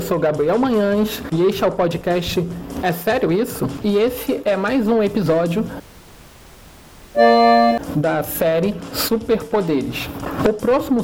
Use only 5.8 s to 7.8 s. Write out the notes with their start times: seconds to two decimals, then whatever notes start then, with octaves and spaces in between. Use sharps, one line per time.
7.17 A#3 D5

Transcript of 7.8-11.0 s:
da série Superpoderes. O próximo